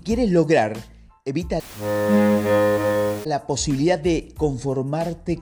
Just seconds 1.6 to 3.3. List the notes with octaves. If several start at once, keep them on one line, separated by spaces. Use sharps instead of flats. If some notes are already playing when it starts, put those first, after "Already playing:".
G#2
G#3
G#2
G#2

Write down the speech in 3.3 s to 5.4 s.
la posibilidad de conformarte